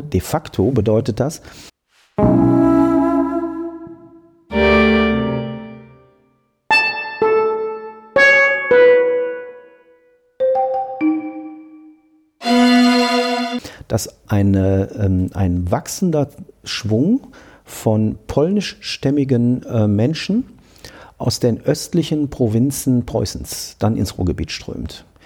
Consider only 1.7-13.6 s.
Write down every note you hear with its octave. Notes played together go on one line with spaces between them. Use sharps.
B1 G#3 C#4 E4
D2 A3 G4 A#4 D5
C3
A5
A4
C#5
B4
C5
G5
G5
D#4
B3 F5